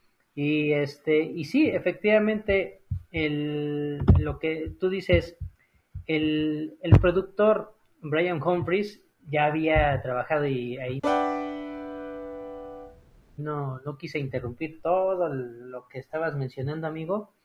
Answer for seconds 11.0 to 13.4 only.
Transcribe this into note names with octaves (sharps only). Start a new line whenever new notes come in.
D4 B4 D5 E5 F#5 G5